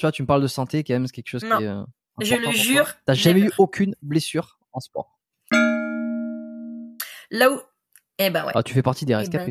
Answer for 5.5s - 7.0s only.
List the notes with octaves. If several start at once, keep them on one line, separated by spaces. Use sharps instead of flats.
A#3 D#4 D#5 F6 C#7 D7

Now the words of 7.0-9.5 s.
Là où, eh ben ouais. Ah, tu fais partie des rescapés.